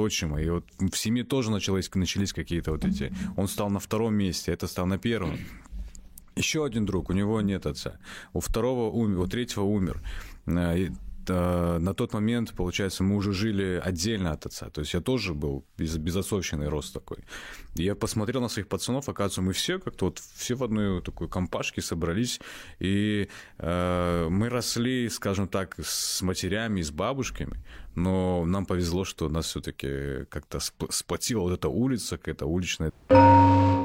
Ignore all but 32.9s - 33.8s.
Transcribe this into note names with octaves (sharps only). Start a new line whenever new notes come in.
G2 C#4 C5 A#5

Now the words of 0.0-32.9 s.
отчима, и вот в семье тоже началось, начались какие-то вот эти... Он стал на втором месте, это стал на первом. Еще один друг, у него нет отца. У второго умер, у третьего умер. Э, На тот момент, получается, мы уже жили отдельно от отца. То есть я тоже был без, безотцовщины рост такой. И я посмотрел на своих пацанов, оказывается, мы все как-то вот все в одной такой компашке собрались. И э, мы росли, скажем так, с матерями, с бабушками. Но нам повезло, что нас все-таки как-то сп- сплотила вот эта улица, какое-то уличное